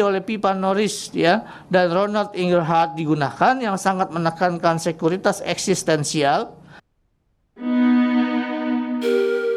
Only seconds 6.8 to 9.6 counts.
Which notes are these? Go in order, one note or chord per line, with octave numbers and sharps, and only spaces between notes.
B3 D#4
G4 A#4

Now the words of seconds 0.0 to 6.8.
oleh Pipa Norris ya dan Ronald Inglehart digunakan yang sangat menekankan sekuritas eksistensial,